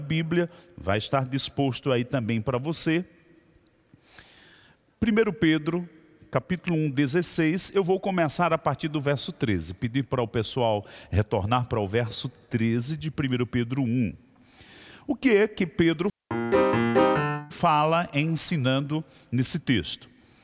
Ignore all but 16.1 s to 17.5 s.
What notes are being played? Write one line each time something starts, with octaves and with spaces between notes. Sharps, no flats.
A#2
G3 C4 D#4
A#2
G3 C4 D#4
D3